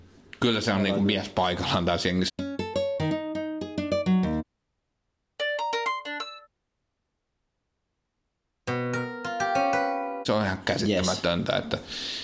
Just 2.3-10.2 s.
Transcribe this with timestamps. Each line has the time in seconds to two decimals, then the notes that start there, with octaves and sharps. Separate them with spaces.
2.39 C#4
2.59 A4
2.76 C#5
3.00 D#3
3.11 D#4
3.35 D#4
3.61 G#4
3.78 D4
3.92 D5
4.06 F#3
4.23 D#2
5.40 D5
5.59 A#5
5.73 A#4
5.86 C6
6.05 D4
6.20 E6
8.67 B2
8.93 A#4
9.24 F4
9.40 G4
9.55 C#4
9.73 B4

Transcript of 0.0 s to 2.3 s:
kyllä se on niin kuin mies paikallaan tässä jengissä.